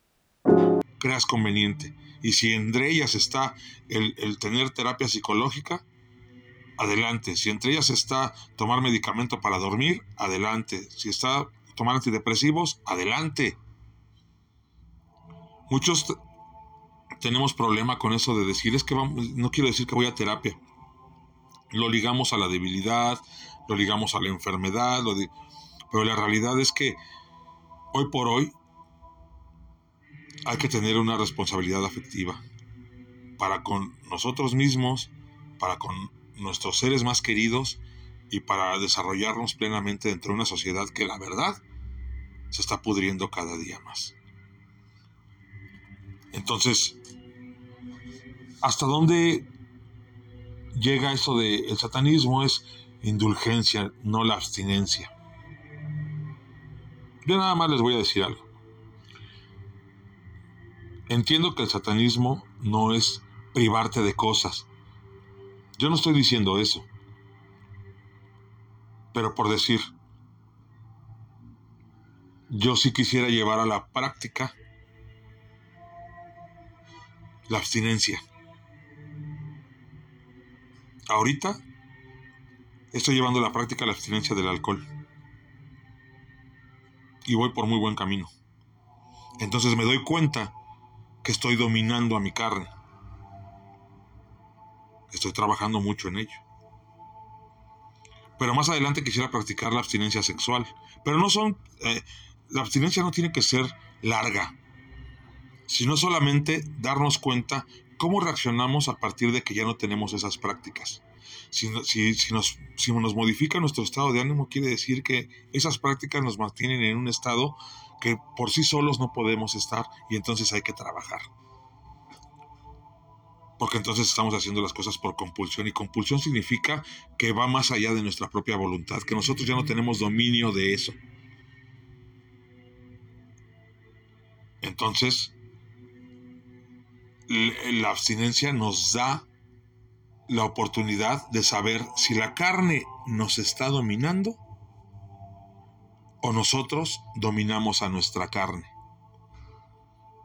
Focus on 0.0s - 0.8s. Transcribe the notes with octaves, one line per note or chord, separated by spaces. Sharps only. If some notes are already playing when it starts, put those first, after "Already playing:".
G#2 F3 G#3 C#4 F#4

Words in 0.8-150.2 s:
creas conveniente. Y si entre ellas está el, el tener terapia psicológica, adelante. Si entre ellas está tomar medicamento para dormir, adelante. Si está tomar antidepresivos, adelante. Muchos tenemos problema con eso de decir, es que no quiero decir que voy a terapia. Lo ligamos a la debilidad, lo ligamos a la enfermedad, pero la realidad es que hoy por hoy hay que tener una responsabilidad afectiva para con nosotros mismos, para con nuestros seres más queridos y para desarrollarnos plenamente dentro de una sociedad que la verdad se está pudriendo cada día más. Entonces, ¿hasta dónde llega eso de el satanismo es indulgencia, no la abstinencia? Yo nada más les voy a decir algo. Entiendo que el satanismo no es privarte de cosas, yo no estoy diciendo eso. Pero por decir, yo sí quisiera llevar a la práctica la abstinencia. Ahorita estoy llevando a la práctica la abstinencia del alcohol. Y voy por muy buen camino. Entonces me doy cuenta que estoy dominando a mi carne. Estoy trabajando mucho en ello. Pero más adelante quisiera practicar la abstinencia sexual. Pero no son... Eh, la abstinencia no tiene que ser larga, sino solamente darnos cuenta cómo reaccionamos a partir de que ya no tenemos esas prácticas. Si, si, nos, si nos modifica nuestro estado de ánimo, quiere decir que esas prácticas nos mantienen en un estado que por sí solos no podemos estar y entonces hay que trabajar. Porque entonces estamos haciendo las cosas por compulsión y compulsión significa que va más allá de nuestra propia voluntad, que nosotros ya no tenemos dominio de eso. Entonces, la abstinencia nos da la oportunidad de saber si la carne nos está dominando o nosotros dominamos a nuestra carne.